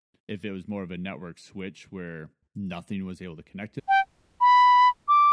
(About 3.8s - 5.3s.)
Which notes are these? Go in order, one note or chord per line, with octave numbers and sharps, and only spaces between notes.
G5
B5
D6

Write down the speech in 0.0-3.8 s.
if it was more of a network switch where nothing was able to connect to